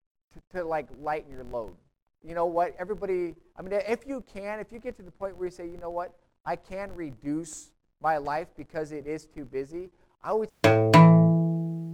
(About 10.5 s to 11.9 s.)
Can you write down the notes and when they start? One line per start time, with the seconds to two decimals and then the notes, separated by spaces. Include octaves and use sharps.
10.64 A2
10.94 E3